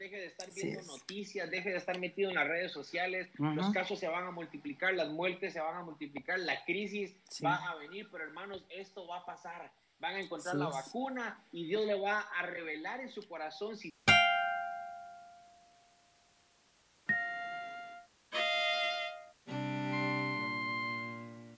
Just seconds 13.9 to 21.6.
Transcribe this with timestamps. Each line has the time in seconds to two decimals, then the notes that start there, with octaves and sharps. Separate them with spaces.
14.08 F5 G5
17.09 F5 A#6
18.32 D#5 F5
19.48 C3 G3 D4
19.93 C6
20.39 A#2